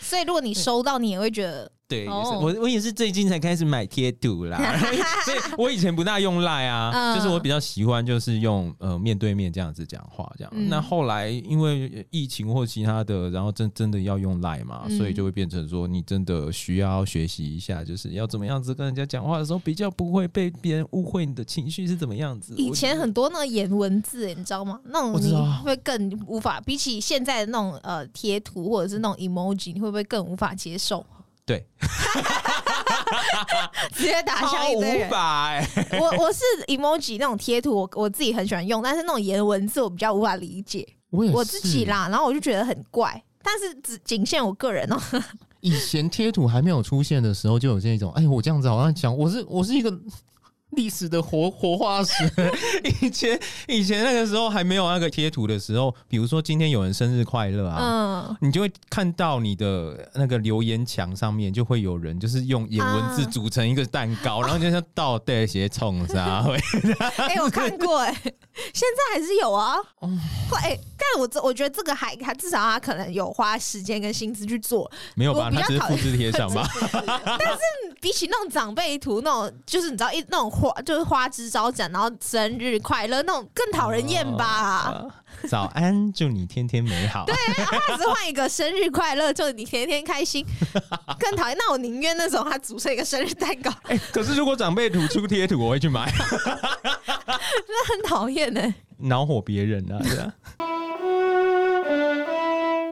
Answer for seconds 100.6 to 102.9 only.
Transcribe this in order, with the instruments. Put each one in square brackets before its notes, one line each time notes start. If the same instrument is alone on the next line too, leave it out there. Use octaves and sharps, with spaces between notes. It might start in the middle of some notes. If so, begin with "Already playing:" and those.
Already playing: [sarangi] E4
F#4
D4
E4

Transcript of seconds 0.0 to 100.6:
所以如果你收到，你也会觉得对，也是哦我我也是最近才开始买贴图啦，所以我以前不大用赖啊，嗯就是我比较喜欢就是用呃面对面这样子讲话这样。嗯那后来因为疫情或其他的，然后真真的要用赖嘛，嗯所以就会变成说你真的需要学习一下，就是要怎么样子跟人家讲话的时候比较不会被别人误会你的情绪是怎么样子。以前很多那个颜文字，你知道吗？那种你会更无法，比起现在的那种呃贴图或者是那种 emoji，你会不会更无法接受？对，直接打超无枪一堆 我我是 emoji 那种贴图，我我自己很喜欢用，但是那种颜文字我比较无法理解，我也我自己啦，然后我就觉得很怪。但是只仅限我个人哦、以前贴图还没有出现的时候，就有这种，哎，我这样子好像讲，我是我是一个历史的活活化石。以前以前那个时候还没有那个贴图的时候，比如说今天有人生日快乐啊。嗯，你就会看到你的那个留言墙上面就会有人就是用颜文字啊组成一个蛋糕，然后就像倒带鞋冲啥会，哎、我看过哎、现在还是有啊。哦会哎、但我这我觉得这个还还至少他可能有花时间跟心思去做，没有吧？他只是复制贴上吧？但是比起那种长辈图那种，就是你知道一那种花就是花枝招展，然后生日快乐那种更讨人厌吧。啊早安，祝你天天美好。对，他只换一个生日快乐，祝你天天开心，更讨厌。那我宁愿那种他煮成一个生日蛋糕，哎、可是如果长辈吐出贴图，我会去买， 那很讨厌呢。恼火别人啊，对啊，